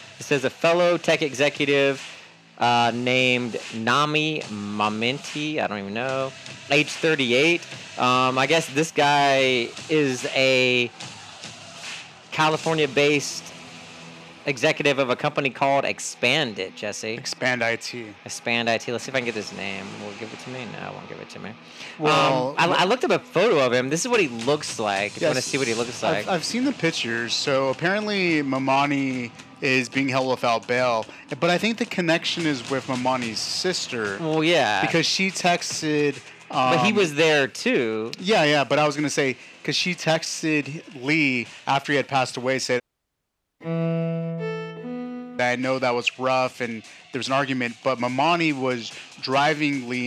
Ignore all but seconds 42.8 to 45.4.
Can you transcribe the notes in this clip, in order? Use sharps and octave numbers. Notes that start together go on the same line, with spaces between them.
E3
A4
B3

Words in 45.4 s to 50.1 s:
"I know that was rough and there was an argument, but Momeni was driving Lee